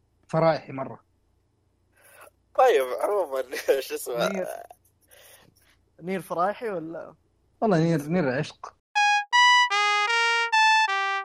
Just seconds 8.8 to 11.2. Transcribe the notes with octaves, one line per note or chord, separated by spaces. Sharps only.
G#5
B5
G#4
A#4
A5
G4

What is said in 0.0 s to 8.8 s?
فرايحي مرة. طيب عموما شو اسمه؟ Nier Nier فرايحي ولا؟ والله Nier Nier عشق.